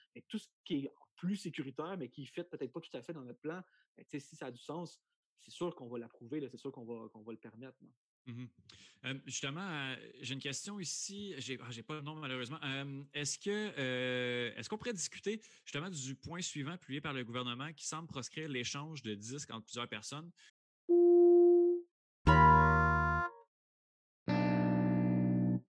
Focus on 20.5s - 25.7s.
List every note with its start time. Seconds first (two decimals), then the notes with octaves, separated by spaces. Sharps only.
20.90 F4
22.27 D#2 F4 A#4 C#5 B5
24.28 B1 D4